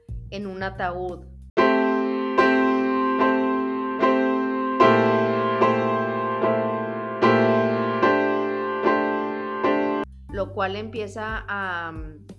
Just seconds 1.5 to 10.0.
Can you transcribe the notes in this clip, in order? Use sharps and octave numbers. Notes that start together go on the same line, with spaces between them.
A3 C4 G4 C5
A3 C4 G4 C5
A3 C4 G4 C5
A3 C4 G4 C5
A#2 A3 E4 G4 C5
A#2 A3 E4 G4 C5
A#2 A3 E4 G4 C5
A#2 A3 E4 G4 C5
A3 D4 G4 C5
A3 D4 G4 C5
A3 D4 G4 C5